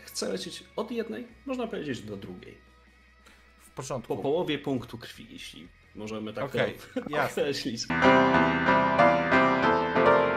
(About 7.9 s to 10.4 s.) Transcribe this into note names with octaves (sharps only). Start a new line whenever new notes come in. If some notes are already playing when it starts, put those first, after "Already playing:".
Already playing: E2 C3
C3 G3 C4
E2
C3 G3 C4
E2 D5 F5
C3 G3 C4
E2 A4 C5
C3 F3 A3 C4
A#4 D5